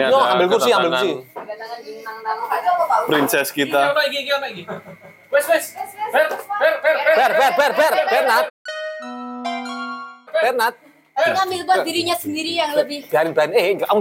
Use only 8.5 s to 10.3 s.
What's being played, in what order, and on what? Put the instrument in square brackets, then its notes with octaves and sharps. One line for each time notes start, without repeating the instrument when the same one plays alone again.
[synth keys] D#5 F#6
[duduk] B3 [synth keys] E6
[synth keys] F5 G5 C6
C#6 F6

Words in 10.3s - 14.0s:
Bernat. Tapi ngambil buat dirinya sendiri yang lebih Biarin, biarin. Eh, enggak, kamu